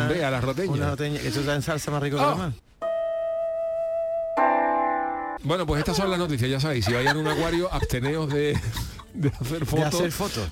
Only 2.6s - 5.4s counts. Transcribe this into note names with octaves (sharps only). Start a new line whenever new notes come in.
D#5 E5
E3 C4 D4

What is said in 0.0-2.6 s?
Hombre, a la roteña. Una roteña. Eso está en salsa más rico que Oh, lo más.